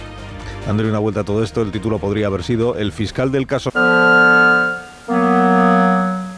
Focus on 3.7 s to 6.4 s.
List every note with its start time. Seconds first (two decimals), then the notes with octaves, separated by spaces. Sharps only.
3.76 D3 F3 B3 F6
5.09 F#3 A#3 B3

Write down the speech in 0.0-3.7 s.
Dándole una vuelta a todo esto, el título podría haber sido El fiscal del caso